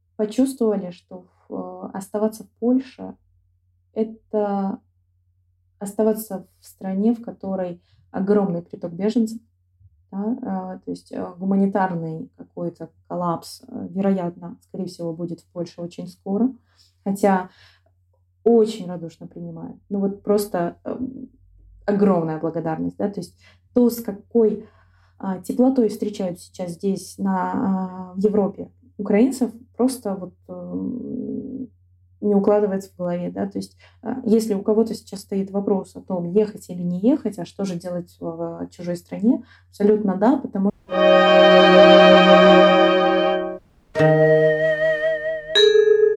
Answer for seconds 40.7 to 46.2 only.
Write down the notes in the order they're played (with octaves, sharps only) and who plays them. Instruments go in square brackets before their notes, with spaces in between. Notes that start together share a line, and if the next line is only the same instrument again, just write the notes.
[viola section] F#3 E4 C#5 D#5 G5
[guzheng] D#3 A#4 [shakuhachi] D#5
[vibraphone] G#4 A4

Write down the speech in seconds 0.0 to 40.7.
почувствовали, что в, оставаться в Польше– это оставаться в стране, в которой огромный приток беженцев, да, а, то есть а, гуманитарный какой-то коллапс, а, вероятно, скорее всего, будет в Польше очень скоро, хотя очень радушно принимают. Ну вот просто огромная благодарность, да, то есть то, с какой теплотой встречают сейчас здесь на, в Европе украинцев, просто вот не укладывается в голове, да, то есть а, если у кого-то сейчас стоит вопрос о том, ехать или не ехать, а что же делать в чужой стране, абсолютно да, потому